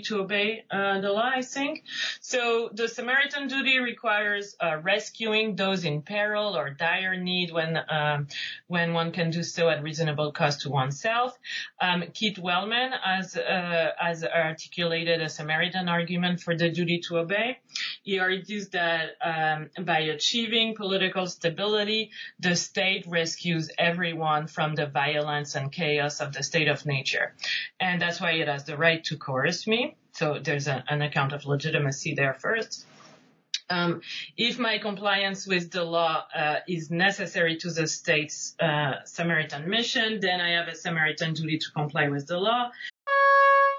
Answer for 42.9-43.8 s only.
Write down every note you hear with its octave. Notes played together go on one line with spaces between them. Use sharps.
C#5